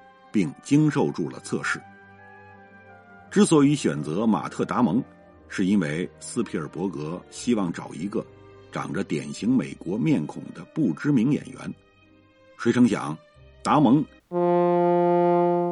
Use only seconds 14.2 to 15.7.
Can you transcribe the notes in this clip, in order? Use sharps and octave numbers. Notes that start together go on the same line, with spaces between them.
F3